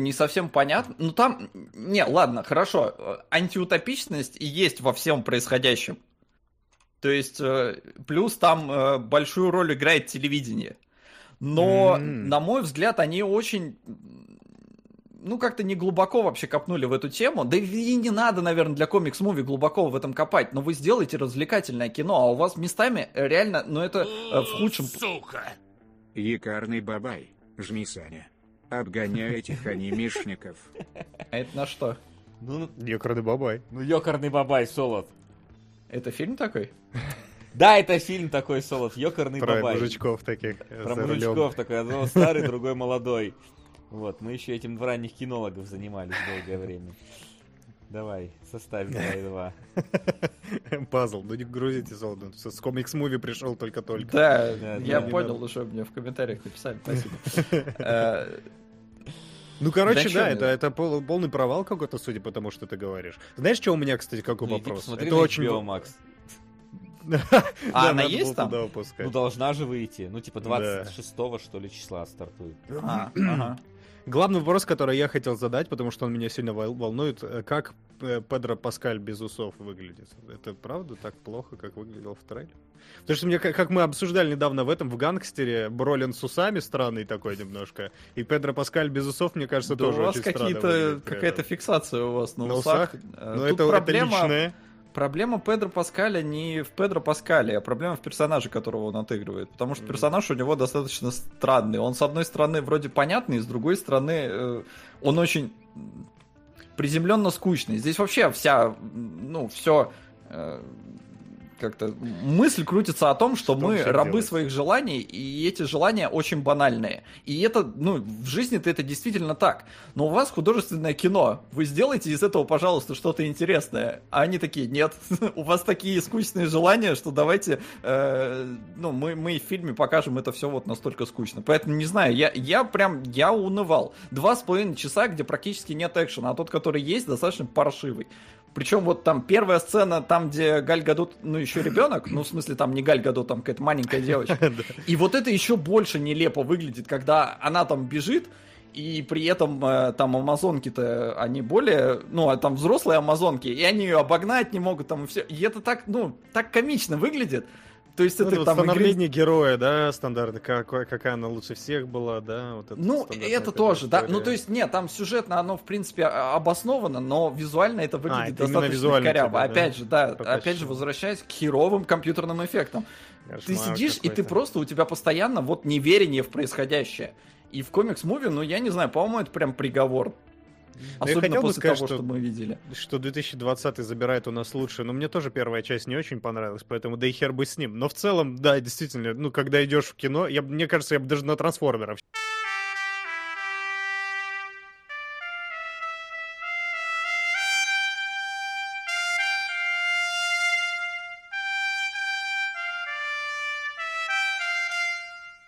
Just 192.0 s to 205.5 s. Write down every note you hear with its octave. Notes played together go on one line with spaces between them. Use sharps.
A4
G4
G4
E4
G4
D5
F5
E5
E5
E5
F5
E5
F5
G5
G5
G5
F5
G5
F5
G5
G5
F5
D5
E5
G5
F5
F5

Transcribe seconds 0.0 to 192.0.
не совсем понятно. Ну там, не, ладно, хорошо, антиутопичность и есть во всем происходящем. То есть, э, плюс там э, большую роль играет телевидение. Но, mm-hmm. на мой взгляд, они очень ну, как-то не глубоко вообще копнули в эту тему. Да и не надо, наверное, для комикс-муви глубоко в этом копать. Но вы сделаете развлекательное кино, а у вас местами реально, ну, это э, в худшем... Сука! Якарный бабай, жми, Саня. Обгоняй этих анимешников. А это на что? Ну, Ёкарный бабай. Ну, ёкарный бабай, Солод. Это фильм такой? Да, это фильм такой, Солод, ёкарный Про бабай. мужичков таких. Про мужичков такой, одного старый, другой молодой. Вот, мы еще этим в ранних кинологов занимались долгое время. Давай, составь 2 и 2. Пазл, ну не грузите золото. С комикс-муви пришел только-только. Да, да я понял, уже мне в комментариях написали, спасибо. Ну, короче, да, да это, это пол, полный провал какой-то, судя по тому, что ты говоришь. Знаешь, что у меня, кстати, какой ну, вопрос? Это очень... HBO, Макс. А она есть там? Ну, должна же выйти. Ну, типа 26 что ли числа стартует. Главный вопрос, который я хотел задать, потому что он меня сильно волнует, э, как э, Педро Паскаль без усов выглядит. Это правда так плохо, как выглядел в трейлере? Потому что мне, как мы обсуждали недавно в этом, в гангстере, Бролин с усами странный такой немножко, и Педро Паскаль без усов, мне кажется, да тоже у вас какие-то, какая-то фиксация у вас на, на усах. усах? Э, ну, это, проблема... это личное. Проблема Педро Паскаля не в Педро Паскале, а проблема в персонаже, которого он отыгрывает. Потому что персонаж у него достаточно странный. Он, с одной стороны, вроде понятный, с другой стороны, э, он очень приземленно скучный. Здесь вообще вся, ну, все э, как-то мысль крутится о том, что, что мы рабы делать? своих желаний, и эти желания очень банальные. И это, ну, в жизни-то это действительно так. Но у вас художественное кино. Вы сделайте из этого, пожалуйста, что-то интересное. А они такие, нет, у вас такие скучные желания, что давайте, э, ну, мы, мы в фильме покажем это все вот настолько скучно. Поэтому, не знаю, я, я прям, я унывал. Два с половиной часа, где практически нет экшена, а тот, который есть, достаточно паршивый. Причем вот там первая сцена, там, где Галь Гадот, ну, еще ребенок, ну, в смысле, там не Галь Гадот, там какая-то маленькая девочка. И вот это еще больше нелепо выглядит, когда она там бежит, и при этом э, там амазонки-то, они более, ну, а там взрослые амазонки, и они ее обогнать не могут, там, и все. И это так, ну, так комично выглядит. То есть Ну, это вот там... игры- становление героя, да, стандартно, какой- какая она лучше всех была, да, вот это Ну, это тоже, да. история. Ну, то есть, нет, там сюжетно оно, в принципе, обосновано, но визуально это выглядит А, это достаточно коряво. тебя, да, Опять же, да, протащило. опять же, возвращаясь к херовым компьютерным эффектам. Ты Кошмар сидишь, и ты просто, у тебя постоянно вот неверие в происходящее. И в комикс-муви, ну, я не знаю, по-моему, это прям приговор. Ну, я Особенно хотел бы после сказать, того, что- что мы видели. что 2020 забирает у нас лучшее. Но мне тоже первая часть не очень понравилась, поэтому да и хер бы с ним. Но в целом, да, действительно, ну, когда идешь в кино, я, мне кажется, я бы даже на трансформеров